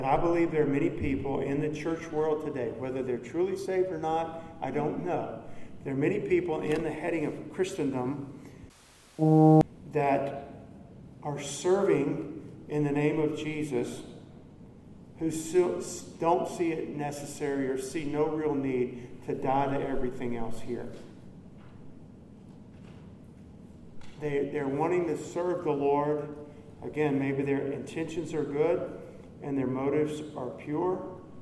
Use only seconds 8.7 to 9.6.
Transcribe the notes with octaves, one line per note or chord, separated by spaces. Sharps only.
D#3